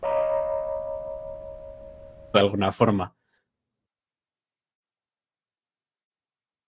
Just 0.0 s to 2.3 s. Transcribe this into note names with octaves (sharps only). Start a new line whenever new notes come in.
C#5 D#5 F5 A#5 B5 D6